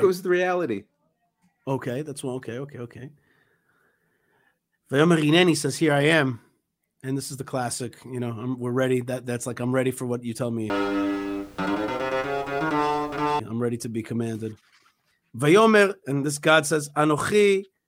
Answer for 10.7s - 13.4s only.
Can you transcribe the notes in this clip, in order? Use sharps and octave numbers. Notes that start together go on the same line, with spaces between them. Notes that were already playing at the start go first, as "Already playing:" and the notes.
Already playing: G2
F#2
G2
G#2
B2
C3
C3
C#3
C#3
D#3
D3
C#3
D3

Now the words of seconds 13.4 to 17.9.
I'm ready to be commanded. Vayomer, and this God says, "Anochi